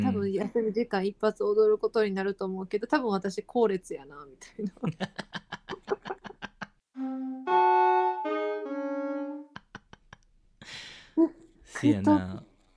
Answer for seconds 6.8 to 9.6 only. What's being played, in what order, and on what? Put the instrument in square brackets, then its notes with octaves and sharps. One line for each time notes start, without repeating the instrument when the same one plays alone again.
[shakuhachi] C4
[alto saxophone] F#4 [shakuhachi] A5
[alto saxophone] D#4 [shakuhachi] G#4
[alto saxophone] C#4 [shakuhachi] D4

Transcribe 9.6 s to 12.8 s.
せやな。